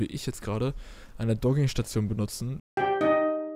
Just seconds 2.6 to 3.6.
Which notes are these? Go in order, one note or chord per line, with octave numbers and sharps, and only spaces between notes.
G4 G5
D#4 D#5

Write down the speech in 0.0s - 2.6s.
wie ich jetzt gerade, an der Dockingstation benutzen,